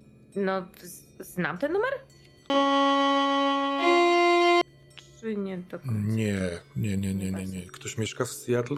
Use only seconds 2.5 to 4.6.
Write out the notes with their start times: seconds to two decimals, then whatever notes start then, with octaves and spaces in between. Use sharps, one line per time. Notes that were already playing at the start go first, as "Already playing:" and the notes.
Already playing: C#4
3.80 F4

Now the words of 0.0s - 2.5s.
no, z- znam ten numer?